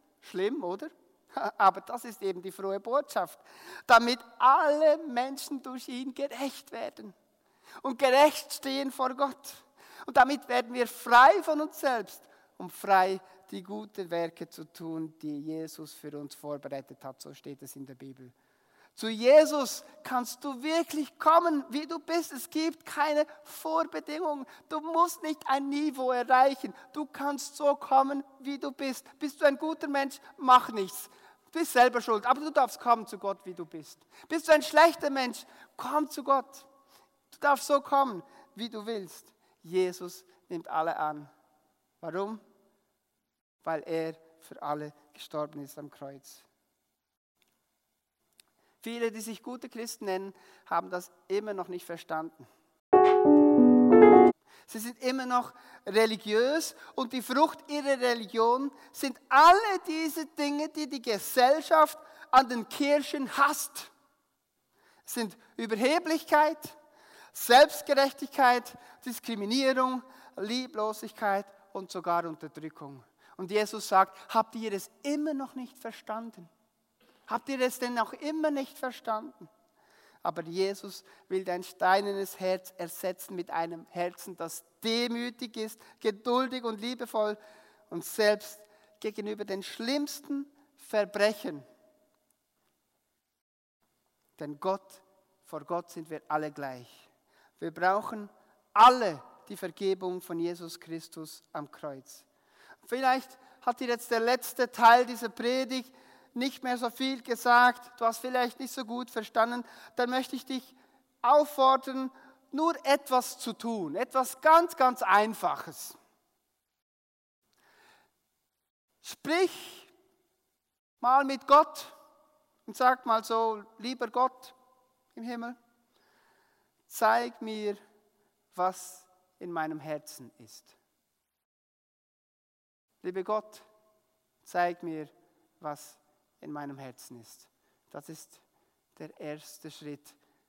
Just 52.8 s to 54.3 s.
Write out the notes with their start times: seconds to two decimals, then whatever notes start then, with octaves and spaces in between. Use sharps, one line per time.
52.93 F#4 G#4
53.25 D4
53.58 B3
53.90 F4 A4
54.02 G#4
54.12 F#4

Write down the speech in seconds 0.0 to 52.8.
Schlimm, oder? Aber das ist eben die frohe Botschaft, damit alle Menschen durch ihn gerecht werden und gerecht stehen vor Gott. Und damit werden wir frei von uns selbst, um frei die guten Werke zu tun, die Jesus für uns vorbereitet hat. So steht es in der Bibel. Zu Jesus kannst du wirklich kommen, wie du bist. Es gibt keine Vorbedingungen. Du musst nicht ein Niveau erreichen. Du kannst so kommen, wie du bist. Bist du ein guter Mensch? Mach nichts. Du bist selber schuld, aber du darfst kommen zu Gott, wie du bist. Bist du ein schlechter Mensch? Komm zu Gott. Du darfst so kommen, wie du willst. Jesus nimmt alle an. Warum? Weil er für alle gestorben ist am Kreuz. Viele, die sich gute Christen nennen, haben das immer noch nicht verstanden.